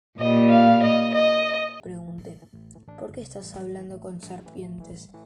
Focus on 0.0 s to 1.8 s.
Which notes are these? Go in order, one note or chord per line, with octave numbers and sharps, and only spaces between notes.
A#2 G3 D#5
F5
D#5
D#5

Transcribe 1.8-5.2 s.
pregunté. ¿Por qué estás hablando con serpientes?